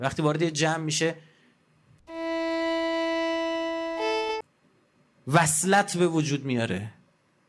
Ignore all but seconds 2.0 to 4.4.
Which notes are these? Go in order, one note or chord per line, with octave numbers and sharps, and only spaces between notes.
E4
A4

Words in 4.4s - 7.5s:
وصلت به وجود میاره.